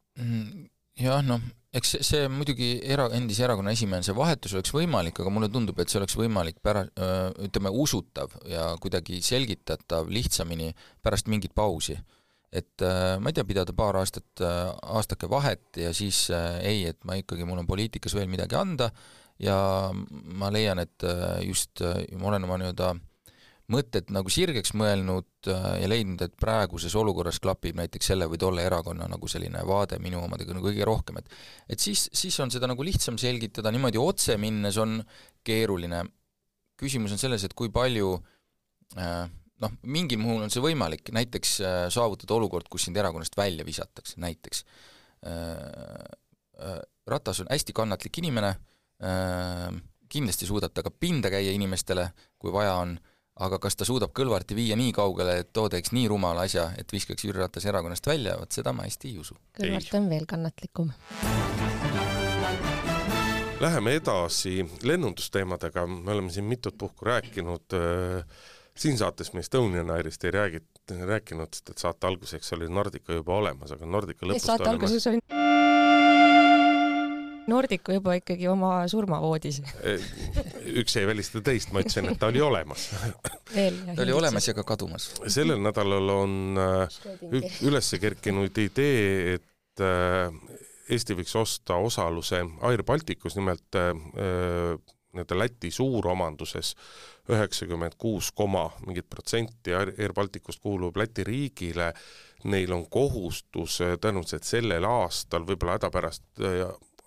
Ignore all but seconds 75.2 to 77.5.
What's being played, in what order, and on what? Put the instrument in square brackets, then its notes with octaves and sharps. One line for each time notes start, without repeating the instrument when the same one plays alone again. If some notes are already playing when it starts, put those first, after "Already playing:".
[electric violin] D4 F5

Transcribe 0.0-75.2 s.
Mm, jah, noh, eks see muidugi era-, endise erakonna esimehena see vahetus oleks võimalik, aga mulle tundub, et see oleks võimalik pära-, ütleme, usutav ja kuidagi selgitatav lihtsamini pärast mingit pausi. Et ma ei tea, pidada paar aastat, aastake vahet ja siis ei, et ma ikkagi, mul on poliitikas veel midagi anda ja ma leian, et just ma olen oma nii-öelda mõtted nagu sirgeks mõelnud äh, ja leidnud, et praeguses olukorras klapib näiteks selle või tolle erakonna nagu selline vaade minu omadega nagu kõige rohkem, et et siis, siis on seda nagu lihtsam selgitada, niimoodi otse minnes on keeruline. küsimus on selles, et kui palju äh, noh, mingil muul on see võimalik, näiteks äh, saavutada olukord, kus sind erakonnast välja visatakse, näiteks. Ratas on hästi kannatlik inimene, kindlasti suudab ta ka pinda käia inimestele, kui vaja on aga kas ta suudab Kõlvarti viia nii kaugele, et too teeks nii rumala asja, et viskaks Jüri Ratase erakonnast välja, vot seda ma hästi ei usu. Kõlvart on veel kannatlikum. Läheme edasi lennundusteemadega, me oleme siin mitut puhku rääkinud äh, siin saates me Estonian Airist ei räägi, rääkinud, sest et saate alguseks oli Nordica juba olemas, aga Nordica lõpus saate alguses oli